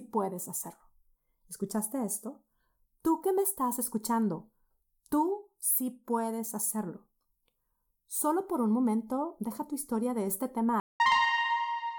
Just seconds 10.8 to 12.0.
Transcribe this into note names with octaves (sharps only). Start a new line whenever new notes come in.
A#5
C6
A#5